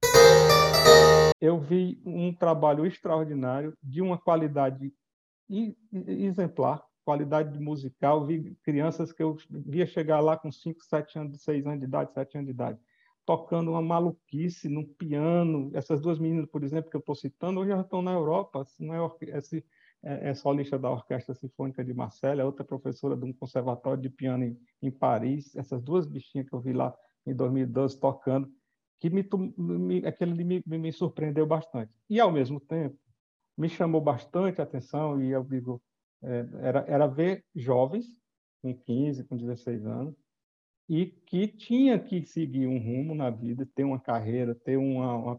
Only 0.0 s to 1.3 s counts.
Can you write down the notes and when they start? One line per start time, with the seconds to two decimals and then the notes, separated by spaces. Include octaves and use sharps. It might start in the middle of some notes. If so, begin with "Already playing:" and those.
0.03 B4
0.14 D#2 D#3 G#3 C5
0.49 D5
0.74 E5
0.85 D#2 D#3 G#3 D#5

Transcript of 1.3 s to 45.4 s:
Eu vi um trabalho extraordinário de uma qualidade exemplar, qualidade musical. Vi crianças que eu via chegar lá com 5, 7 anos, 6 anos de idade, 7 anos de idade, tocando uma maluquice no piano. Essas duas meninas, por exemplo, que eu estou citando, hoje já estão na Europa. Não é esse, é, é solista da Orquestra Sinfônica de Marselha, outra professora de um conservatório de piano em, em, Paris. Essas duas bichinhas que eu vi lá em 2012 tocando, que me, me aquele me, me surpreendeu bastante. E, ao mesmo tempo, me chamou bastante a atenção, e eu digo, é, era, era ver jovens, com 15, com 16 anos, e que tinha que seguir um rumo na vida, ter uma carreira, ter uma, uma